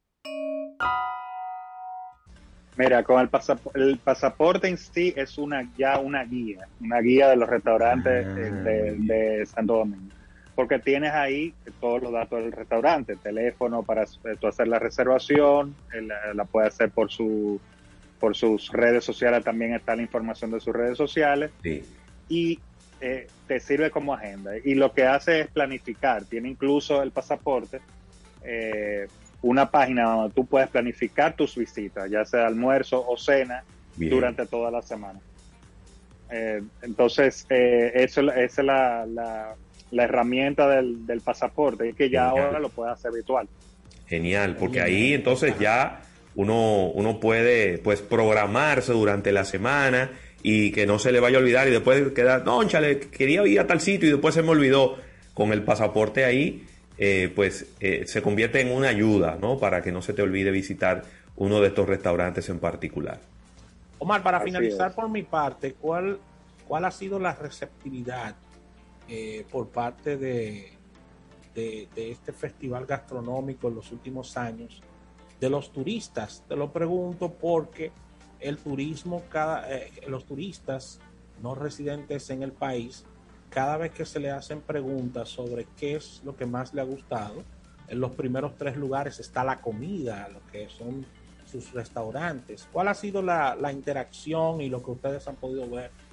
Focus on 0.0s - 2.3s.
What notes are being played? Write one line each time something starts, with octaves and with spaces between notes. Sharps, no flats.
C#4 D5 D#5
F#5 A#5 B5 D#6 F6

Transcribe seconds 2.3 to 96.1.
Mira, con el, pasap- el pasaporte en sí es una ya una guía, una guía de los restaurantes eh, de, de Santo Domingo. Porque tienes ahí todos los datos del restaurante, teléfono para eh, tú hacer la reservación, eh, la, la puedes hacer por su por sus redes sociales, también está la información de sus redes sociales Sí. y eh, te sirve como agenda. Y lo que hace es planificar. Tiene incluso el pasaporte eh, una página donde tú puedes planificar tus visitas, ya sea almuerzo o cena, Bien. durante toda la semana. Eh, entonces, eh, eso, esa es la, la, la herramienta del, del pasaporte, y que ya Genial. ahora lo puedes hacer virtual. Genial, porque ahí entonces ya uno, uno puede pues programarse durante la semana y que no se le vaya a olvidar y después quedar, no, chale, quería ir a tal sitio y después se me olvidó. Con el pasaporte ahí, eh, pues eh, se convierte en una ayuda, ¿no? Para que no se te olvide visitar uno de estos restaurantes en particular. Omar, para Así finalizar es. por mi parte, ¿cuál, cuál ha sido la receptividad eh, por parte de, de, de este festival gastronómico en los últimos años de los turistas? Te lo pregunto porque el turismo, cada, eh, los turistas no residentes en el país, cada vez que se le hacen preguntas sobre qué es lo que más le ha gustado, en los primeros tres lugares está la comida, lo que son sus restaurantes. ¿Cuál ha sido la, la interacción y lo que ustedes han podido ver